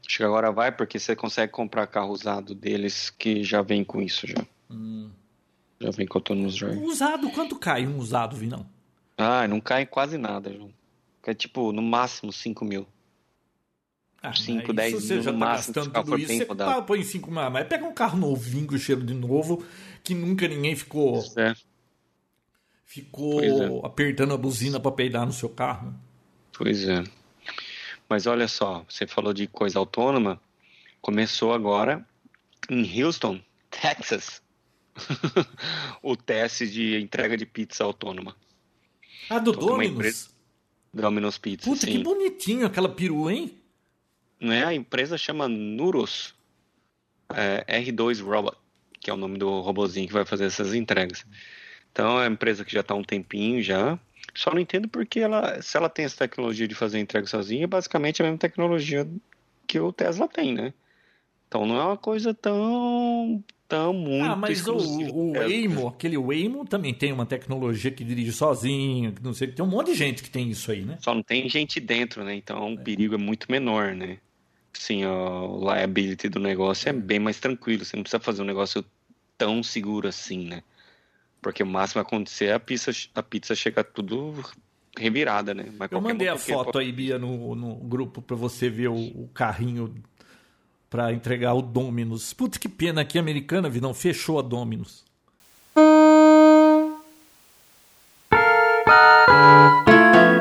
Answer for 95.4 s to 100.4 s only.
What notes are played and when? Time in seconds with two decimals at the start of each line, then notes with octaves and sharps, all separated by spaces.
95.77 D#4
98.33 A4 A#4 F5 F6
98.87 A4 D#5 F#5 A#5 F6
99.28 D3 G#4 B4 B5
99.87 A3 E4 F4 G#6
100.13 F3 B3 C#4 E5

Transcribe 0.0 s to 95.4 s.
Acho que agora vai, porque você consegue comprar carro usado deles que já vem com isso já. Hum. Já vem com Autonomous Drive. Usado, quanto cai um usado, Vinão? Ah, não cai quase nada, João. É tipo, no máximo 5 mil. Ah, 5, 10 mil você já tá máximo. Gastando tudo isso, você rodado. põe 5 mais. Mas pega um carro novinho com cheiro de novo, que nunca ninguém ficou. É. Ficou é. apertando a buzina para peidar no seu carro. Pois é. Mas olha só, você falou de coisa autônoma. Começou agora em Houston, Texas, o teste de entrega de pizza autônoma. Ah, do Domino's? Domino's Pizza, Puta, sim. que bonitinho aquela perua, hein? Né, a empresa chama Nuros é, R2 Robot, que é o nome do robozinho que vai fazer essas entregas. Então é uma empresa que já está há um tempinho já. Só não entendo porque ela, se ela tem essa tecnologia de fazer entrega sozinha, basicamente é a mesma tecnologia que o Tesla tem, né? Então não é uma coisa tão tão muito Ah, mas o, o Waymo, aquele Waymo também tem uma tecnologia que dirige sozinho, não sei, tem um monte de gente que tem isso aí, né? Só não tem gente dentro, né? Então o perigo é muito menor, né? Sim, o liability do negócio é bem mais tranquilo, você não precisa fazer um negócio tão seguro assim, né? Porque o máximo a acontecer é a pizza, a pizza chegar tudo revirada, né? Mas Eu mandei a foto aí, Bia, no, no grupo para você ver o, o carrinho para entregar o Dominus. Putz, que pena que a americana, não fechou a Dominus.